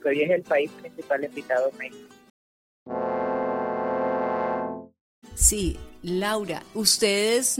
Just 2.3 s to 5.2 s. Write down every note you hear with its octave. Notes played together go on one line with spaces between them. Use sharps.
F2 B2 A3 C4 C5